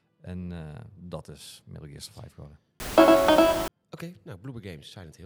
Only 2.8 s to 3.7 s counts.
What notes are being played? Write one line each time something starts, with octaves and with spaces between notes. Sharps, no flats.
F#3 C#4 E4
E4
D#4
E4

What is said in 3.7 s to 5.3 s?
Oké, nou, Bloober Games, Silent Hill.